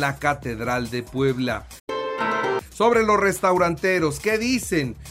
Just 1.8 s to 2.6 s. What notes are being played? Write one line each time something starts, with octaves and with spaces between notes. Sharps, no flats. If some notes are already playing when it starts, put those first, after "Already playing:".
A4 C5
A#2 A3 E4 A#4
C5
G4 A#4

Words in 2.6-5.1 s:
Sobre los restauranteros, ¿qué dicen?